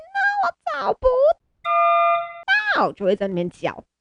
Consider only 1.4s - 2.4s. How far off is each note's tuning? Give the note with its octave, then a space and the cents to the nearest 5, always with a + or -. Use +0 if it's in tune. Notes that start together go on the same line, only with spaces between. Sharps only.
F5 -40 D6 +45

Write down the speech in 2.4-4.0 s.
到，就会在那边叫。